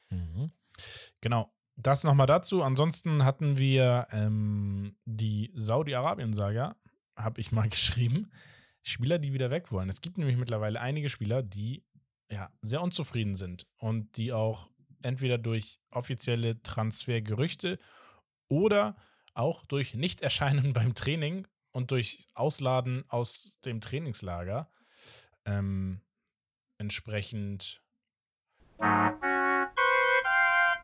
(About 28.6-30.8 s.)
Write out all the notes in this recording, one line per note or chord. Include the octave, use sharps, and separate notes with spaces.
G#2 F#3 A3 D#4
C#4 F#4
B4 C5 C6 C#6
F5 G5 C6